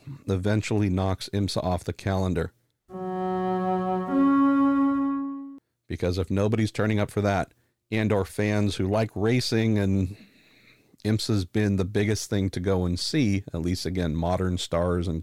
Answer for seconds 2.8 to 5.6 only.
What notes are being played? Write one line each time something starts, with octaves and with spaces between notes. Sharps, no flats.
F#3
C#4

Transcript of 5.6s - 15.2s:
Because if nobody's turning up for that, and or fans who like racing and IMSA's been the biggest thing to go and see, at least again, modern stars and